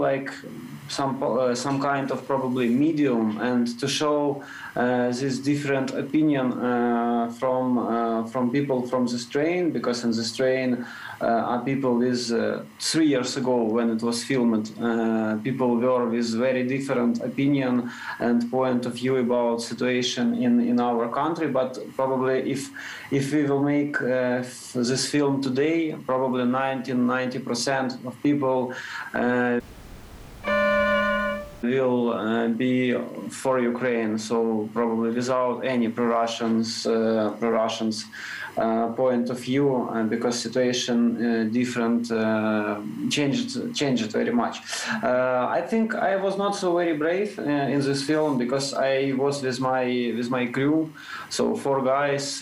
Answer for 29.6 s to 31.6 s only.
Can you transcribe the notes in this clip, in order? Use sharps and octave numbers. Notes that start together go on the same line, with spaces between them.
G#3 D5